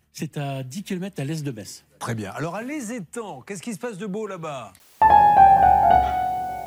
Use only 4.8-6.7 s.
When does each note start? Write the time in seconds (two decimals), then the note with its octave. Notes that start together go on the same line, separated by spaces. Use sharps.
5.02 A5
5.10 G#5
5.37 G5
5.57 G5
5.63 F#5
5.83 F5
5.90 F#5